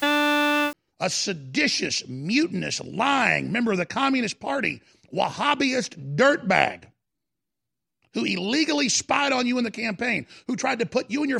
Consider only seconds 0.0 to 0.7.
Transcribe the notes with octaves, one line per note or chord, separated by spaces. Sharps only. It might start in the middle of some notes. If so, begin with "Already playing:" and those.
D4